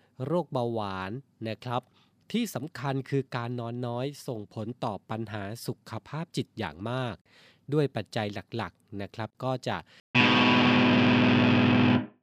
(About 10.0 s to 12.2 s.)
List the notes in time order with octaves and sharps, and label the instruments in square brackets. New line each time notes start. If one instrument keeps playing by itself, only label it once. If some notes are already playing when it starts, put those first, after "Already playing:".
[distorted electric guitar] G#2 B2